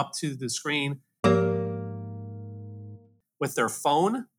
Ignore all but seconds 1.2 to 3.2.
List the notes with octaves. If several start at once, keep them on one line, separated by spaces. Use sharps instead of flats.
G#2 F3 A#3 G4 C#5